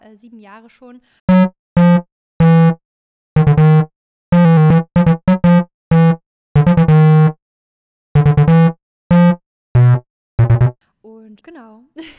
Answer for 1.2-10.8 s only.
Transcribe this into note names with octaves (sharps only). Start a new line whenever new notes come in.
F#3
F3
E3
D#3
D3
D#3
F3
E3
D#3
E3
F3
E3
F#3
F3
E3
D3
F3
E3
D#3
D3
D3
D3
E3
F3
B2
A#2
A#2
B2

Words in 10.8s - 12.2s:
und genau.